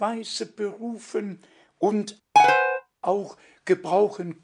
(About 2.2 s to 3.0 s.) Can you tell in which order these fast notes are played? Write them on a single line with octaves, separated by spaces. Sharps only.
G#5 F#5 B4 C5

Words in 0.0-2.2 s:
Weise berufen und